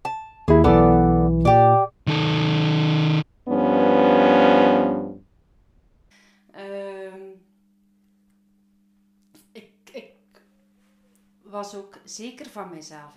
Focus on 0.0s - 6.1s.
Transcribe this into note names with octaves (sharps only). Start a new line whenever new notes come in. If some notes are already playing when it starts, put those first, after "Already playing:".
A5
D#2 E4 G#4
B1 E3 B3 A4 D5
A#2 G4 D5
D#3 A4
G2 F3 B3 C#4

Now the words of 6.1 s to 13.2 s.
Ehm, ik, was ook zeker van mezelf.